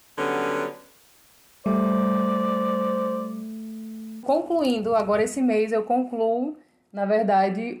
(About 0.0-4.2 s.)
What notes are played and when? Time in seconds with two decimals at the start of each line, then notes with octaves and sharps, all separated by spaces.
0.18 D3 F#3 G3 B3 C#4
1.66 G3 A3 C5 D5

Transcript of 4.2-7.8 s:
concluindo, agora esse mês eu concluo, na verdade,